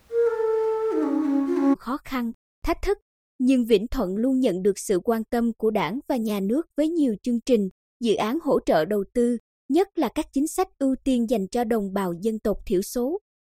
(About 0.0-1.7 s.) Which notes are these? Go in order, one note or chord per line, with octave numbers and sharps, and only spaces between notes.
A#4
A4
D#4
C#4
D#4
C#4
F4
C#4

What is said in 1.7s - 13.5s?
khó khăn, thách thức, nhưng Vĩnh Thuận luôn nhận được sự quan tâm của đảng và nhà nước với nhiều chương trình, dự án hỗ trợ đầu tư, nhất là các chính sách ưu tiên dành cho đồng bào dân tộc thiểu số.